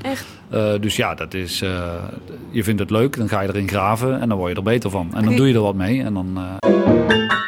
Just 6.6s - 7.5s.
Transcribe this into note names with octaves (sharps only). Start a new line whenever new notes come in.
G3 G#3 E4 F4 B4 C#5
D#2 A#2 E3 F3 D#4 A#4
A2 A4 G6 A6 F7
C#6 E6 F#6 A6 A#6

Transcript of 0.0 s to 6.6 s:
Echt? Dus ja, dat is, je vindt het leuk, dan ga je erin graven en dan word je er beter van. En dan doe je er wat mee en dan